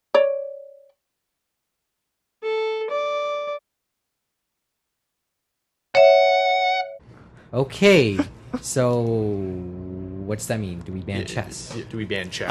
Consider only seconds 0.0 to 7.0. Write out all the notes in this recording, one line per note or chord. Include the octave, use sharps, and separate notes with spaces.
C#5 D5
A4
D5
C#5 E5 F#5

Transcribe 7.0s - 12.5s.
Okay, so what's that mean? Do we ban chess? Do we ban chess?